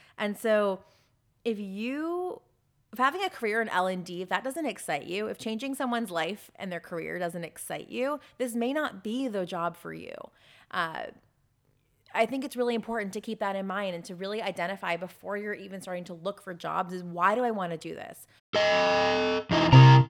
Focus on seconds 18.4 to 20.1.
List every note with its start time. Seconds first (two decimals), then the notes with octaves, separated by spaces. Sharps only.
18.55 A4 D#5
19.51 E2 D#4 E4
19.73 C3 E4 A#4 A#5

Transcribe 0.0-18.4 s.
and so if you if having a career in L&D, if that doesn't excite you, if changing someone's life and their career doesn't excite you, this may not be the job for you. Uh, I think it's really important to keep that in mind and to really identify before you're even starting to look for jobs is why do I want to do this?